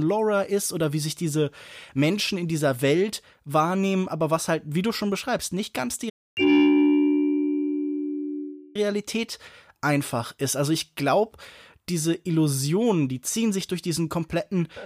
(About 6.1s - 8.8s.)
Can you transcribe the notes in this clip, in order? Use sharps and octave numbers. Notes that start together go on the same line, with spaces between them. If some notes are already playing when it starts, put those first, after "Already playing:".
D4 F#4 D7 F7